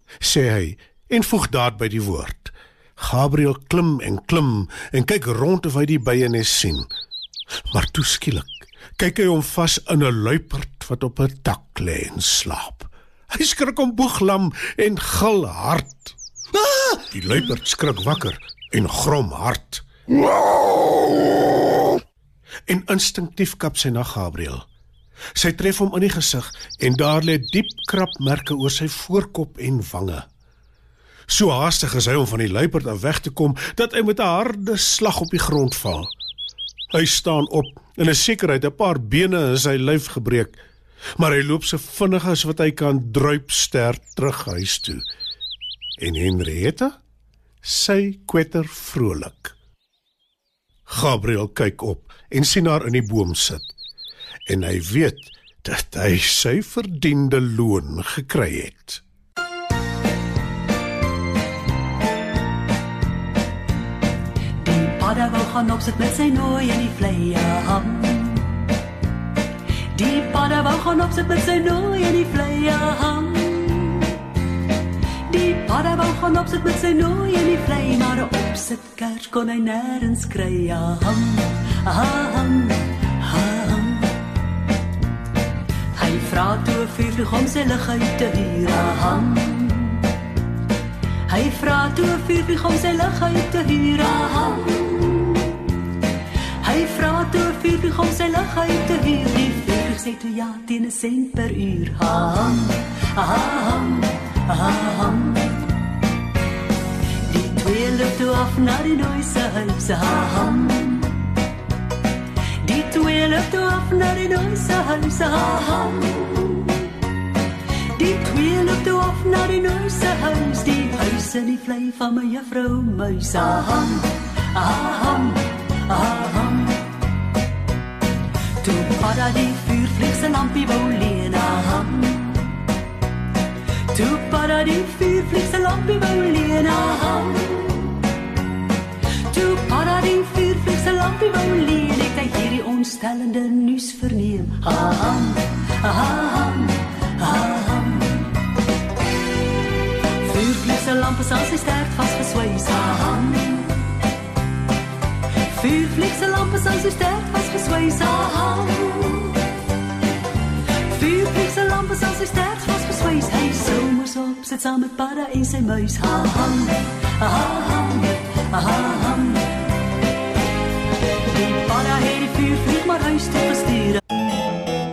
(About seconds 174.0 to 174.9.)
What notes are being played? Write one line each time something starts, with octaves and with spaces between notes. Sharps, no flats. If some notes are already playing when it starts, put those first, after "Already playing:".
A2 G#5
A5
G#3 C4 E4 B5
A5
F2
E3 B3 E4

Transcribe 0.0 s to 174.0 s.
sê hy en voeg daad by die woord. Gabriel klim en klim en kyk rond of hy die byenes sien. Maar toe skielik kyk hy hom vas in 'n luiperd wat op 'n tak lê en slaap. Hy skrik om boeglam en gil hard. Die luiperd skrik wakker en grom hard. En instinktief kap sy na Gabriel. Sy tref hom in die gesig en daar lê diep krapmerke oor sy voorkop en wange. So haastig is hy om van die luiperd af weg te kom dat hy met 'n harde slag op die grond val. Hy staan op en is sekerheid 'n paar bene in sy lyf gebreek, maar hy loop so vinnig as wat hy kan druip ster terug huis toe. En Henrietta, sy kwetter vrolik. Gabriel kyk op en sien haar in die boom sit. En hy weet dat hy sy verdiende loon gekry het. Die padda wou gaan opsit met sy nooi in die vleie ham. Die padda wou gaan opsit met sy nooi in die vleie ham. Die padda wou gaan opsit met sy nooi in die vleie, maar opsit kers kon hy nêrens kry. Ja, ham, ham, ham. Hy vra toe 'n vuurvlieg om sy lig uit te huur. Ja, ham. Hy vra toe 'n vuurvlieg om sy lig uit te huur. Aha. Hy vra toe 'n vuurvlieg om sy lig uit te huur. Die vuurvlieg sê toe ja teen 'n sent per uur. Aha. Aha. Aha. Die twee loop toe af na die nooise huis. Aha. Die twee loop toe af na die nooise huis. Aha. Die twee loop toe af na die nouse huis, die huis in die vlei van my juffrou muis. Aham, aham, aham. Toe padda die se lampie wou leen, aham. Toe padda die vuurvlieg se lampie wou leen, aham. Toe padda die vuurvlieg se lampie wou leen, het hy hierdie ontstellende nuus verneem. Aham, aham, aham. Vuurvlieg se lampe sal sy sterk vasgeswys aan. Vuurvlieg se lampe sal sy sterk vasgeswys aan. Se lampe sal sy sterk vasgeswys. Hy sou mos op sit saam met padda en sy muis. Ha ha. Ha ha. Ha ha. Die padda het die vuurvlieg maar huis toe gestuur.